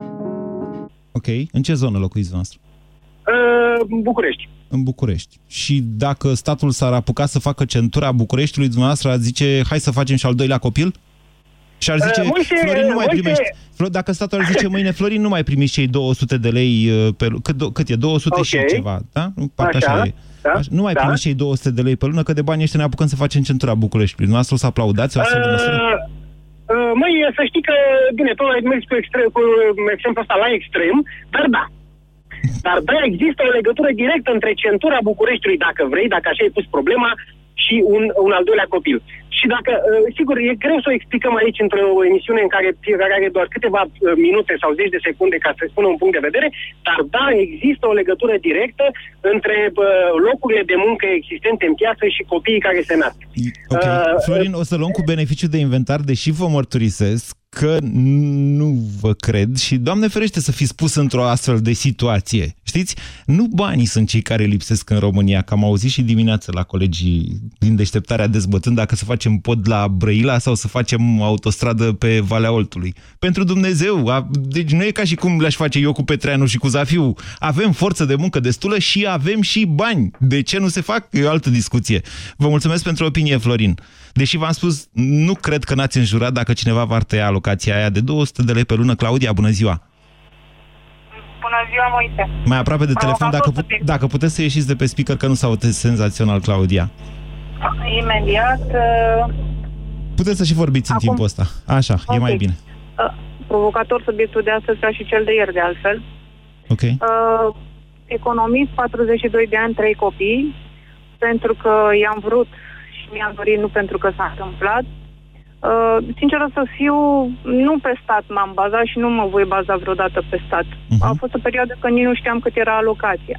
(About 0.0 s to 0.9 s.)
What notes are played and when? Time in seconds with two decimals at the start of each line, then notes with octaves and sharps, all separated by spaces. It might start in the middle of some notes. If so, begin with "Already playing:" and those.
Already playing: E1 E2 C#3 E3 G#3
0.20 G#3
0.25 F#3
0.54 F#3
0.61 D2 C#3 E3 G#3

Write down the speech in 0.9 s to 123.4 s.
Ok. În ce zonă locuiți dumneavoastră? Uh, București. În București. Și dacă statul s-ar apuca să facă centura Bucureștiului, dumneavoastră ar zice, hai să facem și al doilea copil? Și ar zice, Uh, Moise, Florin, nu mai Moise- primești. Flo- Dacă statul ar zice mâine, Florin, nu mai primiți cei 200 de lei uh, pe lună. Cât, do- cât e? 200 și Ok. ceva, da? Nu, Parcă așa, Așa, e. da, Așa, nu mai da. primiți cei 200 de lei pe lună, că de bani ăștia ne apucăm să facem centura Bucureștiului. Dumneavoastră o să aplaudați o astfel de măsură? Uh, uh, măi, să știi că, bine, tu ai mers cu, extrem, cu exemplul ăsta la extrem, dar da. Dar da, există o legătură directă între centura Bucureștiului, dacă vrei, dacă așa ai pus problema, și un, un al doilea copil. Și dacă, uh, sigur, e greu să o explicăm aici într-o emisiune în care fiecare are doar câteva uh, minute sau zeci de secunde ca să spună un punct de vedere, dar da, există o legătură directă între uh, locurile de muncă existente în piață și copiii care se nasc. Ok. Uh, Florin, o să luăm cu beneficiu de inventar, deși vă mărturisesc că nu vă cred și, Doamne ferește, să fiți pus într-o astfel de situație. Știți? Nu banii sunt cei care lipsesc în România, că am auzit și dimineața la colegii din deșteptarea dezbătând dacă să facem pod la Brăila sau să facem autostradă pe Valea Oltului. Pentru Dumnezeu, a, deci nu e ca și cum le-aș face eu cu Petreanu și cu Zafiu. Avem forță de muncă destulă și avem și bani. De ce nu se fac? E o altă discuție. Vă mulțumesc pentru opinie, Florin. Deși v-am spus, nu cred că n-ați înjurat dacă cineva v-ar tăia alocația aia de 200 de lei pe lună. Claudia, bună ziua! Bună ziua, Moise. Mai aproape de telefon, dacă, Provocator pu- subiect. dacă puteți să ieșiți de pe speaker, că nu s-au senzațional, Claudia. Imediat, uh, Puteți să și vorbiți în Acum- timpul ăsta. Așa, e Ok. mai bine. uh, provocator subiectul de astăzi ca și cel de ieri, de altfel. Ok? Uh, economist, 42 de ani, 3 copii, pentru că i-am vrut și mi-am dorit, nu pentru că s-a întâmplat. Uh, sinceră să fiu, nu pe stat m-am bazat și nu mă voi baza vreodată pe stat. A fost o perioadă când nici nu știam cât era alocația.